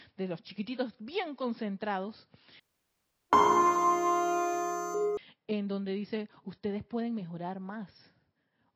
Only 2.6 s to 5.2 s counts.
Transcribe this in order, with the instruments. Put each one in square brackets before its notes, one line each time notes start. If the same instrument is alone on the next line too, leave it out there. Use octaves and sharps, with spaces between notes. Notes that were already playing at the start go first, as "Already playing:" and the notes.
[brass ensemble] F3 D#4 F4 [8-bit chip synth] G#4 [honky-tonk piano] C6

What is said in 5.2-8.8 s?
en donde dice ustedes pueden mejorar más.